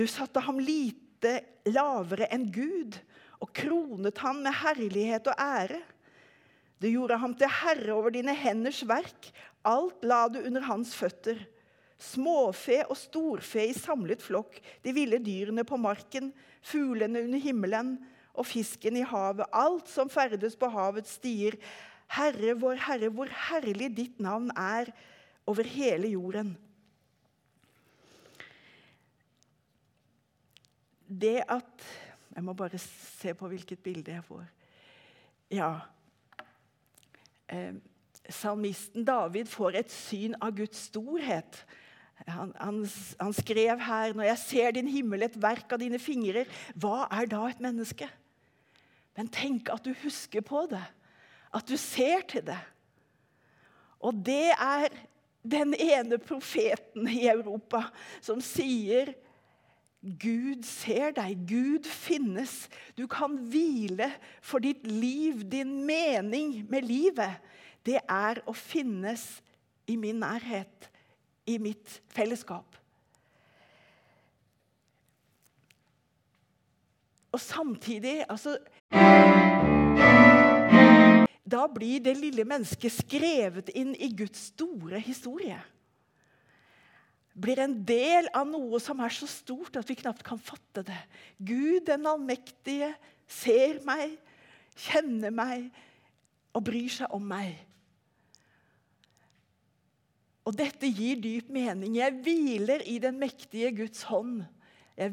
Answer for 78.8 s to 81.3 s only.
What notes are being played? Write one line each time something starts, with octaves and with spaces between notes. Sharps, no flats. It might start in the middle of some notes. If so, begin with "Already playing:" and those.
F#3 G3 D4 E4 F4 G4
D2
A#2 B3 D4 C#5 E5
F3 A3 A#3 C4 D#4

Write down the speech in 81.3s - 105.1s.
Da blir det lille mennesket skrevet inn i Guds store historie. Blir en del av noe som er så stort at vi knapt kan fatte det. Gud den allmektige ser meg, kjenner meg og bryr seg om meg. Og dette gir dyp mening. Jeg hviler i den mektige Guds hånd. Jeg